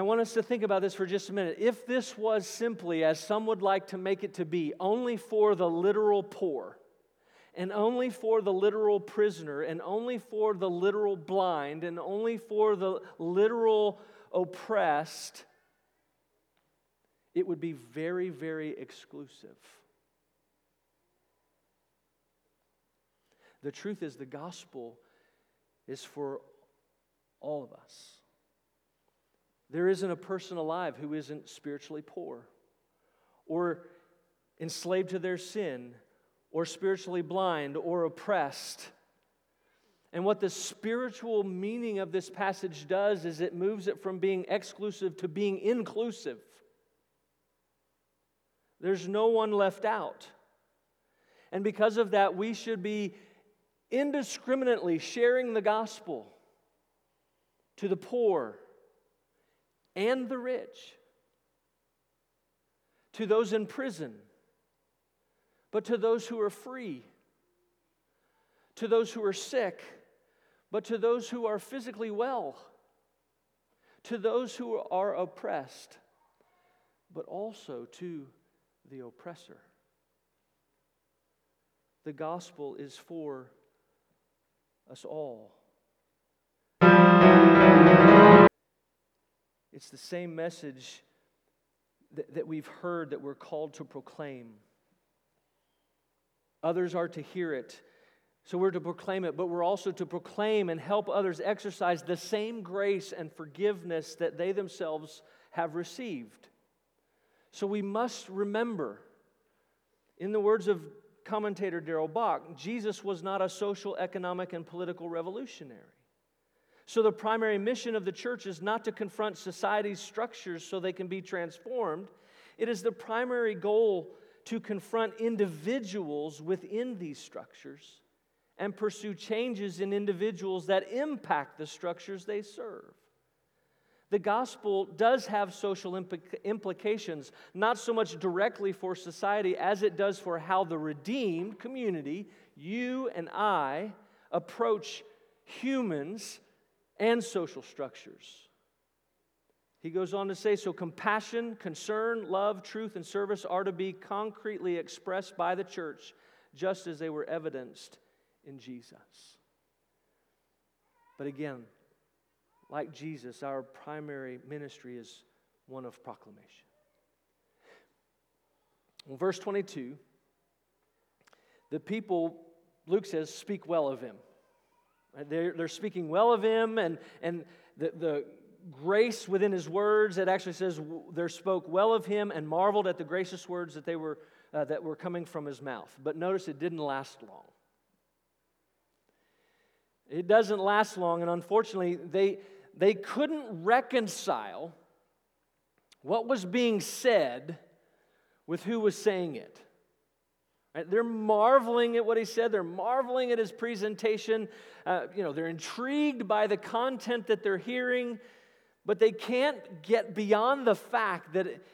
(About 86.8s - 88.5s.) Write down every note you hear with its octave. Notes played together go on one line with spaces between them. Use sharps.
F3 G3
E3 F#3
G3
E3 F#3
D#3 F3
E3 F#3
G3
G#3
G3
G#3
F3 G3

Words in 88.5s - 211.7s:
It's the same message that, that we've heard that we're called to proclaim. Others are to hear it. So we're to proclaim it, but we're also to proclaim and help others exercise the same grace and forgiveness that they themselves have received. So we must remember, in the words of commentator Darrell Bock, Jesus was not a social, economic, and political revolutionary. So, the primary mission of the church is not to confront society's structures so they can be transformed. It is the primary goal to confront individuals within these structures and pursue changes in individuals that impact the structures they serve. The gospel does have social implications, not so much directly for society as it does for how the redeemed community, you and I, approach humans and social structures. He goes on to say so compassion, concern, love, truth, and service are to be concretely expressed by the church just as they were evidenced in Jesus. But again, like Jesus, our primary ministry is one of proclamation. In verse 22, the people, Luke says, speak well of him. They're, they're speaking well of him, and, and the, the grace within his words, it actually says they spoke well of him and marveled at the gracious words that, they were, uh, that were coming from his mouth. But notice it didn't last long. It doesn't last long, and unfortunately, they, they couldn't reconcile what was being said with who was saying it. Right? They're marveling at what he said. They're marveling at his presentation. Uh, you know, they're intrigued by the content that they're hearing, but they can't get beyond the fact that